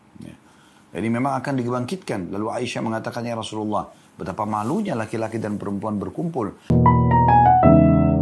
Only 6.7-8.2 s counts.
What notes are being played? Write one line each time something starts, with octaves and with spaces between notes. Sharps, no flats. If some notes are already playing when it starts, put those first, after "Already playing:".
Already playing: E2 B2 A#3 E4
B5
A#5
G#5
F#5
E2 C#3 G#3 D#4 E5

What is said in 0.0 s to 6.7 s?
Ya. Jadi memang akan dibangkitkan. Lalu Aisyah mengatakannya Rasulullah, Betapa malunya laki-laki dan perempuan berkumpul.